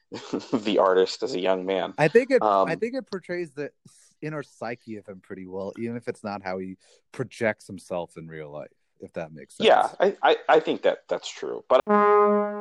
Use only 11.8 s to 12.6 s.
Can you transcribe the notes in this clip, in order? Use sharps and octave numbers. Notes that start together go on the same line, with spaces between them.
G#3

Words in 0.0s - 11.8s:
the artist as a young man. I think it. Um, I think it portrays the inner psyche of him pretty well, even if it's not how he projects himself in real life. If that makes sense. Yeah, I, I, I think that that's true. But